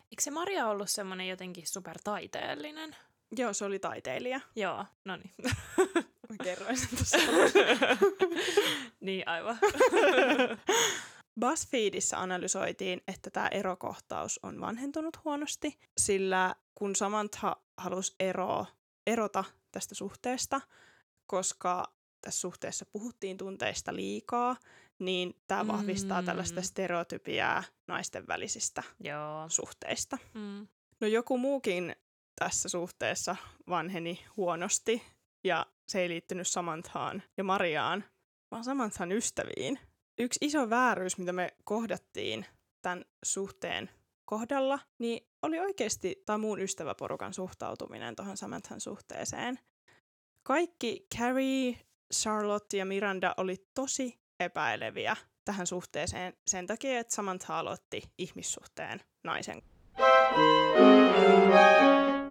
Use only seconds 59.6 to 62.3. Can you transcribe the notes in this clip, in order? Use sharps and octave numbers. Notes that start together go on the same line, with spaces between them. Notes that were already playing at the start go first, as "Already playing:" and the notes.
C5 E5 G5
D#3 C5 B5
G#3 C4 F#4 G#4 A4 D#5
F#3 G3 A4 F5
C#5 D#5 G5 G#5
C#4